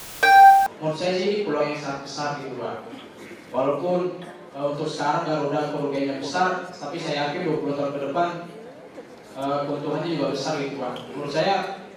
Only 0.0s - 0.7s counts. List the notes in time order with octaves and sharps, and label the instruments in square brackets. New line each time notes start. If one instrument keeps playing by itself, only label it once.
[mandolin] G5